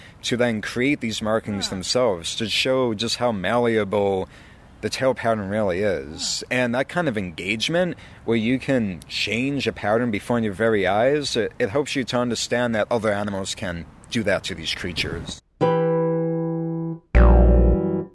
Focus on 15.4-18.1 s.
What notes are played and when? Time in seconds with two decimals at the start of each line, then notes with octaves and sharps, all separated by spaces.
15.61 E3 G4 B4
17.15 A#1 F#2 E3 G3